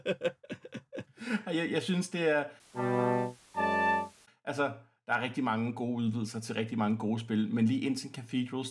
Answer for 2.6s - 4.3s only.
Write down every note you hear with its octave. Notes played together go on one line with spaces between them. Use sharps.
B2 G3 A5
F#2 G#3 D5 A5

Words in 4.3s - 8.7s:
Altså, der er rigtig mange gode udvidelser til rigtig mange gode spil, men lige Instant Cathedrals,